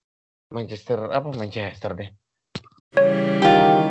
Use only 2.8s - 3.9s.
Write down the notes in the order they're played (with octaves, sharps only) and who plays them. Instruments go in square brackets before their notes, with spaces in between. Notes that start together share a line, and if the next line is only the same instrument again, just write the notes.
[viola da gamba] C#3 E3 G3 [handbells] C#5
[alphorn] D#3 [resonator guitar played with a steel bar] F4 G4